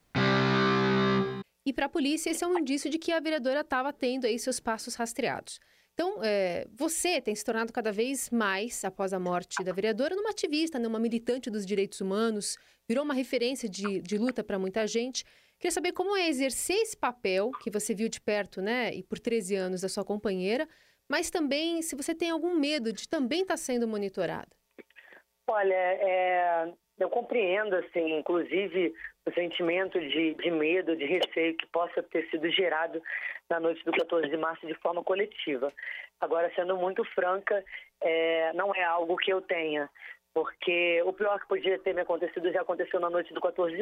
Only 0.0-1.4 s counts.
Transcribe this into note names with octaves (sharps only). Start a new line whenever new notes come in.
C3 G3